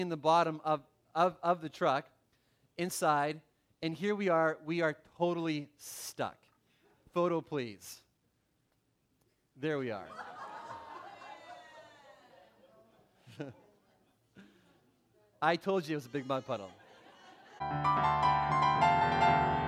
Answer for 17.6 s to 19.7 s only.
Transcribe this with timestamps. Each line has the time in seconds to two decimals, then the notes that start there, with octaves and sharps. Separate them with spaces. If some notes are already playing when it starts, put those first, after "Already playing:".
Already playing: D2 G5 B5
17.71 D3
17.84 B5 D6
17.97 D2
18.03 A5 C6
18.23 D3 G5 B5
18.49 D2 C6
18.62 G5 B5
18.75 E1
18.81 F5 A5
19.01 E1 A5
19.12 G5
19.21 F5 A5
19.27 D2